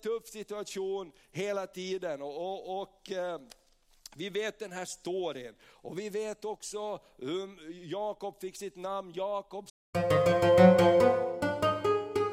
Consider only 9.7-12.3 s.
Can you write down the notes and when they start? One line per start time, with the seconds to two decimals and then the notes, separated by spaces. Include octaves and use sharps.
9.95 F3
10.10 D#3
10.26 F3
10.42 F3
10.58 F#3
10.79 F3
11.00 B3
11.42 D4
11.62 D#4
11.84 G#4
12.16 G#4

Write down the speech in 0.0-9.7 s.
tuff situation hela tiden. och, och, och eh, vi vet den här storyn och vi vet också hur Jakob fick sitt namn, Jakob